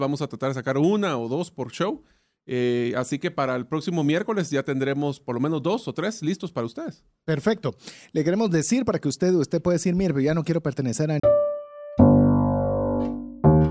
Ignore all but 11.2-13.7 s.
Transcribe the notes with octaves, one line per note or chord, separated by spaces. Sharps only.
D5
G1
D#2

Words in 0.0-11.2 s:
Vamos a tratar de sacar una o dos por show eh, así que para el próximo miércoles ya tendremos por lo menos dos o tres listos para ustedes. Perfecto. Le queremos decir para que usted, usted puede decir, mire, ya no quiero pertenecer a